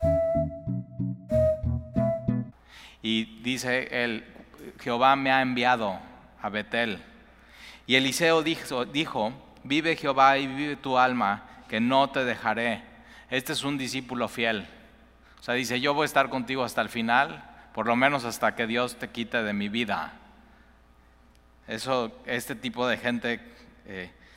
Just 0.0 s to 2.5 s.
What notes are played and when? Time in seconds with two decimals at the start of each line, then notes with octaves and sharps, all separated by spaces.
0.02 E2 D#3 A#3 C#4 E5
0.35 E2 D#3 A#3 C#4
0.67 B2 F#3 C#4
0.99 B2 F#3 C#4
1.31 E2 B2 A#3 D#5
1.63 E2 B2 A#3
1.96 B2 G#3 B3 E5
2.28 B2 G#3 B3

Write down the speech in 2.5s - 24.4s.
y dice él, Jehová me ha enviado a Betel. Y Eliseo dijo, dijo, vive Jehová y vive tu alma, que no te dejaré. Este es un discípulo fiel. Sea, dice, yo voy a estar contigo hasta el final, por lo menos hasta que Dios te quite de mi vida. Eso, este tipo de gente eh,